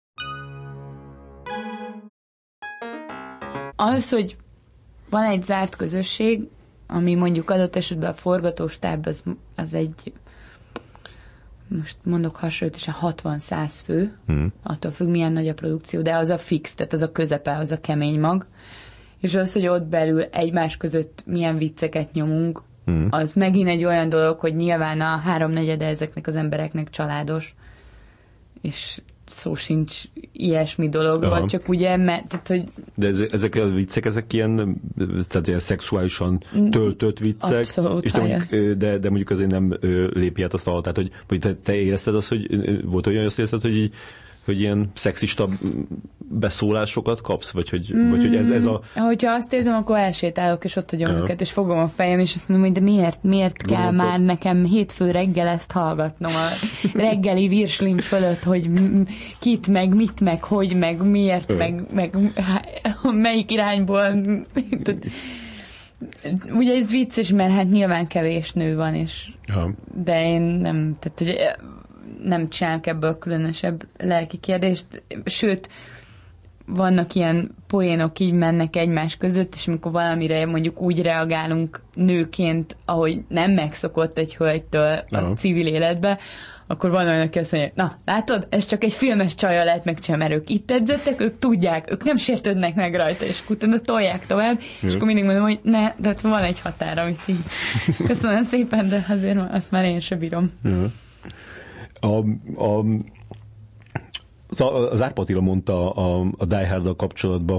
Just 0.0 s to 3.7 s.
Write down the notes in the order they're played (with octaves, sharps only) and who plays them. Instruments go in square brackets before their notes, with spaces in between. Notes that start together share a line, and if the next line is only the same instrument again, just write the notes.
[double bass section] C#2 C#3 [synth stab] D#6 F#6
[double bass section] G#3 A3 [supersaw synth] B4 G#5
[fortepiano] G#5
A#3
D#4
C2
C#2
C#3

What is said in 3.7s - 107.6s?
Az, hogy van egy zárt közösség, ami mondjuk adott esetben a forgatóstáb, az, az egy most mondok hasonlóan 60-100 fő, hmm. attól függ, milyen nagy a produkció, de az a fix, tehát az a közepe, az a kemény mag. És az, hogy ott belül egymás között milyen vicceket nyomunk, hmm. az megint egy olyan dolog, hogy nyilván a háromnegyede ezeknek az embereknek családos, és szó sincs ilyesmi dologban, csak ugye, mert, tehát, hogy... De ez, ezek a viccek, ezek ilyen, tehát ilyen szexuálisan mm. töltött viccek, Abszolút, és de mondjuk, de, de mondjuk azért nem lépi át azt a tehát hogy, hogy te, te érezted azt, hogy volt olyan, hogy azt érezted, hogy így hogy ilyen szexista beszólásokat kapsz, vagy hogy, mm, vagy hogy ez, ez a... Hogyha azt érzem, akkor elsétálok, és ott hagyom ja. őket, és fogom a fejem, és azt mondom, hogy de miért, miért kell már nekem hétfő reggel ezt hallgatnom a reggeli virslim fölött, hogy kit, meg mit, meg hogy, meg miért, ja. meg, meg melyik irányból... Ugye ez vicces, mert hát nyilván kevés nő van, és ja. de én nem, tehát hogy nem csinálok ebből különösebb lelki kérdést, sőt, vannak ilyen poénok, így mennek egymás között, és amikor valamire mondjuk úgy reagálunk nőként, ahogy nem megszokott egy hölgytől a Aha. civil életbe, akkor van olyan, aki azt mondja, na, látod, ez csak egy filmes csaja lehet megcsinálni, mert ők itt edzettek, ők tudják, ők nem sértődnek meg rajta, és utána tolják tovább, Jó. és akkor mindig mondom, hogy ne, de hát van egy határ, amit így köszönöm szépen, de azért azt már én sem bírom. Jó. A, a, az Árpa Attila mondta a, a Die hard kapcsolatban,